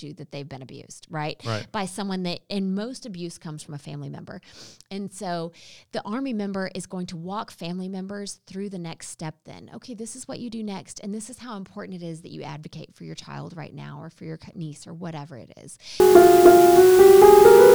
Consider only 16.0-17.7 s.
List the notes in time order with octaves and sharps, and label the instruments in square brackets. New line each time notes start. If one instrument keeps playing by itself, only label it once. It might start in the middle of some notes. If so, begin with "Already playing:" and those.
Already playing: [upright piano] F#4 G#4
F4
F4
F#4
G4
G#4
A#4
B4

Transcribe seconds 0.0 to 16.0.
you that they've been abused, right? right. By someone that and most abuse comes from a family member. And so the army member is going to walk family members through the next step then. Okay, this is what you do next. And this is how important it is that you advocate for your child right now or for your niece or whatever it is.